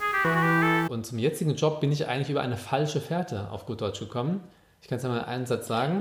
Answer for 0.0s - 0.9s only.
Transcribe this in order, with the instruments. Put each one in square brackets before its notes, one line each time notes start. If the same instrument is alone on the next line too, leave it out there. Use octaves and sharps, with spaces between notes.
[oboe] G#4
G4
[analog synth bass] E3 [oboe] F#4
[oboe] F#4
G4
A4